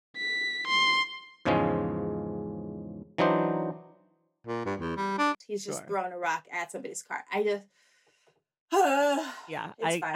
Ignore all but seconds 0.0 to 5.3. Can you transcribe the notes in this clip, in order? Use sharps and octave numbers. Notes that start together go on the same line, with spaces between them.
B6
C6
E2 G#2 C#3 F3 G#3 C#4
E3 F#3 D4 D#4 C5
A#2
G2
E2
G3
D4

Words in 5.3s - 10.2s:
He's just Sure. thrown a rock at somebody's car. I just Yeah, I, fine.